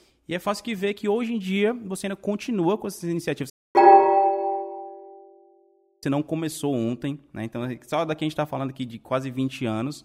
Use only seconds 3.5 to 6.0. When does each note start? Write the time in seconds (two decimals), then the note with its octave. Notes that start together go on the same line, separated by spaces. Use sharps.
3.75 F4 G4 D5 G5 A#5